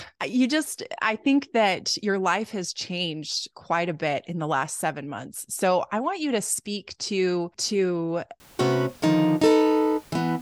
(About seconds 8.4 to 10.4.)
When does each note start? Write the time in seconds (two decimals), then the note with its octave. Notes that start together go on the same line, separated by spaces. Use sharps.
8.59 C3 A3 B3 C#4 F#4 B4
9.02 D3 D#3 F3 D#4
9.41 D#4 A4 B4
10.12 E3 B3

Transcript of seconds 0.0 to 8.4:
you just, I think that your life has changed quite a bit in the last seven months. So I want you to speak to, to,